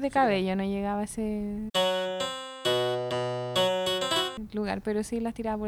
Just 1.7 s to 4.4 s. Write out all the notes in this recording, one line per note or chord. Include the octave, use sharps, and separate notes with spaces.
F#3 F#4
C4
B2 F#4
B2
F#3 F#4
F#4
C4
E4
F#4